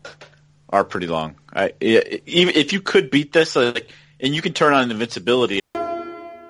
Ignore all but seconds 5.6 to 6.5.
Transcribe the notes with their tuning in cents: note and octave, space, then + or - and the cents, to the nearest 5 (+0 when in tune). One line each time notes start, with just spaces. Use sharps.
F4 -45